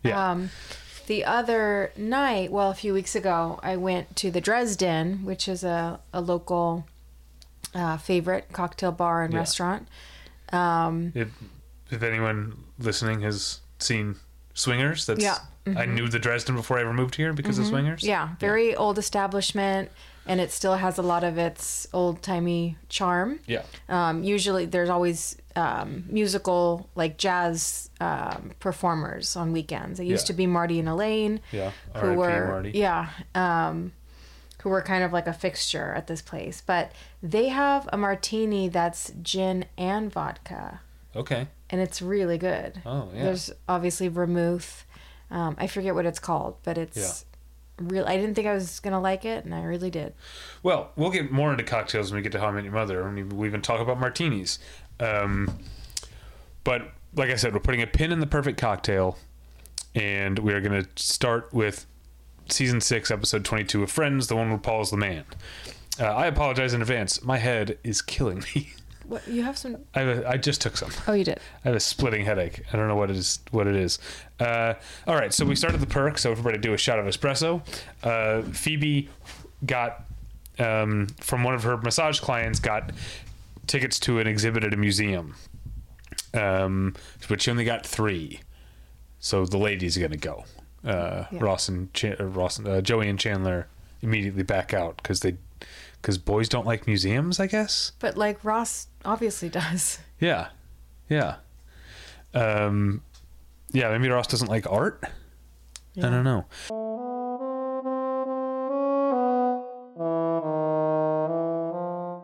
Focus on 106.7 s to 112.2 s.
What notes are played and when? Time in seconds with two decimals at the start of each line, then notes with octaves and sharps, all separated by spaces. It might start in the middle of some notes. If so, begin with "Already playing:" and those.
Already playing: A3
106.97 B3
107.39 C4
107.83 C4
108.26 C4
108.69 C#4
109.12 B3
109.98 E3
110.41 D#3
111.27 E3
111.71 F3